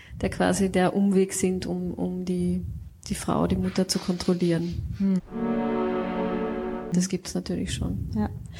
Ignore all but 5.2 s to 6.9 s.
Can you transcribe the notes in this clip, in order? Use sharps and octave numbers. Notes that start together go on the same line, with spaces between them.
D3 F#3 A3 A#3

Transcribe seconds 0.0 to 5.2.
der quasi der Umweg sind, um, um die, die Frau, die Mutter zu kontrollieren. Mhm.